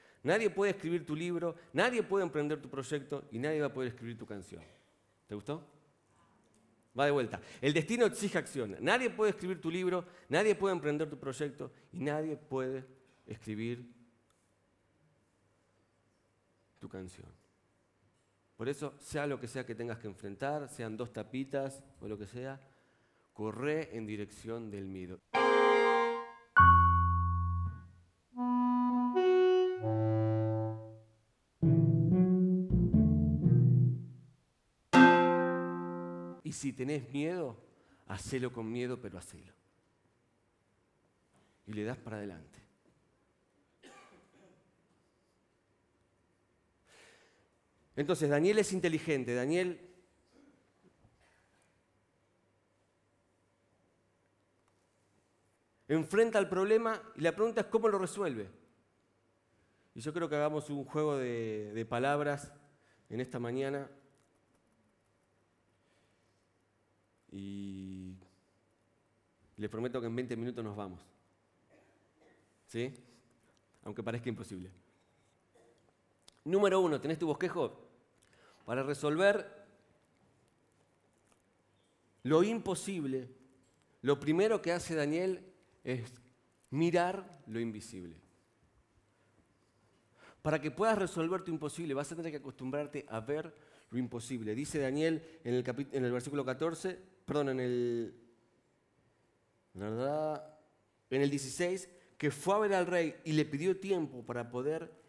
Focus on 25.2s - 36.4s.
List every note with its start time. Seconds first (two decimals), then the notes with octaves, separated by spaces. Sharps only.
25.35 A#3 C4 G#4 G5 C6 D6
26.57 F2 C#6 F#6
28.34 B3
28.91 B3
29.15 F#4
29.79 A2
31.63 A#2 D3 E3
32.08 F3 F#3
32.70 A#1 G#2 F3
32.93 E2 D3 A3
33.42 B2 D#3 F3
34.93 F3 C4